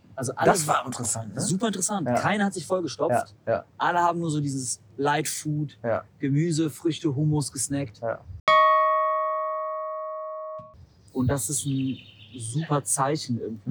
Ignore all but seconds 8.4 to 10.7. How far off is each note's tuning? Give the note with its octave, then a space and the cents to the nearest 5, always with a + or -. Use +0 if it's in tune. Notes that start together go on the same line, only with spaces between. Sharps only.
D#5 +10 C#6 +0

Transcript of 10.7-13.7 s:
Und das ist ein super Zeichen irgendwie.